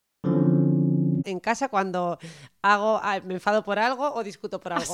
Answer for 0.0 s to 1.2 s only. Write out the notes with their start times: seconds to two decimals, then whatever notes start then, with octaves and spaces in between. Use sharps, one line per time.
0.24 D3 E3 F3 C4 C#4